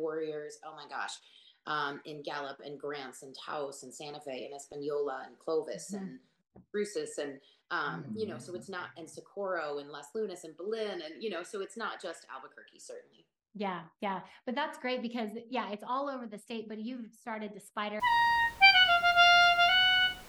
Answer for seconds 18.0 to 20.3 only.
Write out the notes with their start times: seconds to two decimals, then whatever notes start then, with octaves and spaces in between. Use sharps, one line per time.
18.02 B5
18.07 A#5
18.61 G5
18.74 F#5
18.87 F5
19.01 F5
19.15 F5
19.57 F5
19.69 F#5